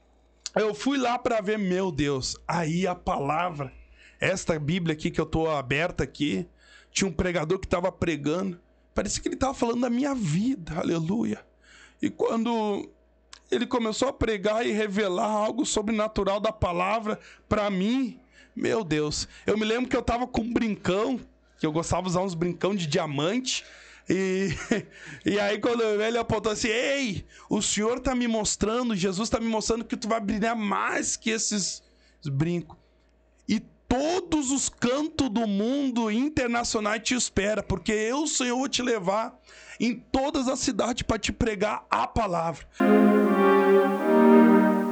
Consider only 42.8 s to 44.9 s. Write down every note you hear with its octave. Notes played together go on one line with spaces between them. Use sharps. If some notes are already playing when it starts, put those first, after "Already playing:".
Already playing: G#3 C4 F4
G3 C#4 G4
G3 A#3 D#4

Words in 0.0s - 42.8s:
Eu fui lá pra ver, meu Deus. Aí a palavra, esta Bíblia aqui que eu tô aberta aqui, tinha um pregador que tava pregando. Parecia que ele tava falando da minha vida, aleluia. E quando ele começou a pregar e revelar algo sobrenatural da palavra pra mim, meu Deus. Eu me lembro que eu tava com um brincão, que eu gostava de usar uns brincão de diamante. E, e aí, quando ele apontou assim: Ei, o Senhor tá me mostrando, Jesus tá me mostrando que tu vai brilhar mais que esses brincos. E todos os cantos do mundo internacional te espera, porque eu, Senhor, vou te levar em todas as cidades para te pregar a palavra.